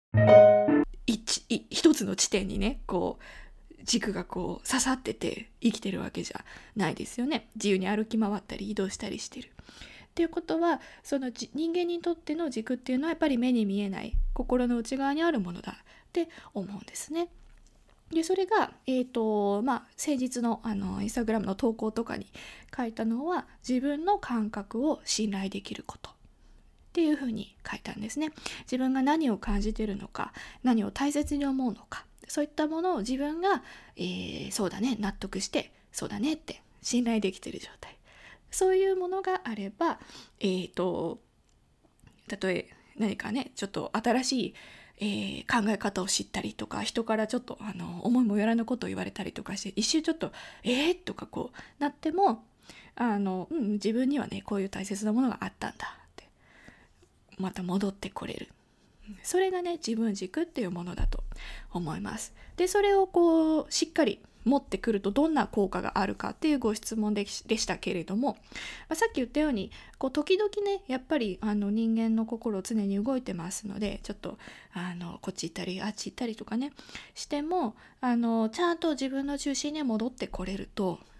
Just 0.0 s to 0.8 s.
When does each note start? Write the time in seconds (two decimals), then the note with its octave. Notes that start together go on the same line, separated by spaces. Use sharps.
0.14 A2 D#5
0.27 G#3 D#5 F#5
0.68 D4 E4 A4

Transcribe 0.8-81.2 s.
一一つの地点にねこう軸がこう刺さってて生きてるわけじゃないですよね自由に歩き回ったり移動したりしてる。っていうことはその人間にとっての軸っていうのはやっぱり目に見えない心の内側にあるものだって思うんですね。でそれが、えーとまあ、先日のあのインスタグラムの投稿とかに書いたのは自分の感覚を信頼できること。っていうふうに書いたんですね。自分が何を感じてるのか何を大切に思うのか。そういったものを自分が、えー、そうだね納得してそうだねって信頼できてる状態。そういうものがあればえっ、ー、と例え何かねちょっと新しいえー、考え方を知ったりとか人からちょっとあの思いもよらぬことを言われたりとかして一瞬ちょっと「えー?」とかこうなってもあの、うん、自分にはねこういう大切なものがあったんだってまた戻ってこれるそれがね自分軸っていうものだと思います。でそれをこうしっかり持ってくるとどんな効果があるかっていうご質問でしたけれども、まあ、さっき言ったようにこう時々ねやっぱりあの人間の心常に動いてますのでちょっとあのこっち行ったりあっち行ったりとかねしてもあのちゃんと自分の中心に戻ってこれると、